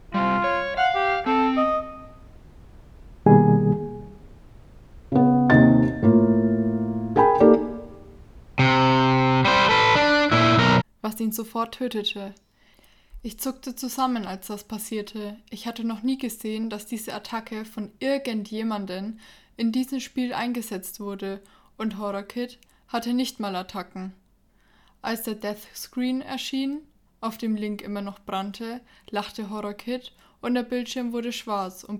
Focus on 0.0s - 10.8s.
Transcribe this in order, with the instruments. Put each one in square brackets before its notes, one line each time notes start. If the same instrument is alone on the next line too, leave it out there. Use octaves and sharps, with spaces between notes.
[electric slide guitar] C3 G3 [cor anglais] F4
[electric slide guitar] C#5
[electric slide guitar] F5 [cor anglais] F#5
[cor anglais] G4
[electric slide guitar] C4 [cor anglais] A4
[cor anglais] D#5
[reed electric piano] B2 D#3 G3 A#3 G#4 G#5
[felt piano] C#3 B3
D#2 C3 D#4 D#5 A6
A2 A#3 F4
G#4 A#4 G5 G#5 B5
A#3 D#4 G4 A4 A#4 D5
[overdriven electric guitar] C3
G3 C5
A4 B4
D4
A#2 E4
B1 A#4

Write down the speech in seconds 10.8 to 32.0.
was ihn sofort tötete. Ich zuckte zusammen, als das passierte. Ich hatte noch nie gesehen, dass diese Attacke von irgendjemanden in diesem Spiel eingesetzt wurde und Horror Kid hatte nicht mal Attacken. Als der Death Screen erschien, auf dem Link immer noch brannte, lachte Horror Kid und der Bildschirm wurde schwarz und